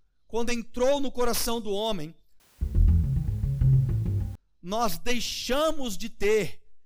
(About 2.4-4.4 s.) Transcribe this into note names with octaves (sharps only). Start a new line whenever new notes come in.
D2
E1
E2
C#3
D#3
G#2
C#3
C3
A2
A1
G1
C4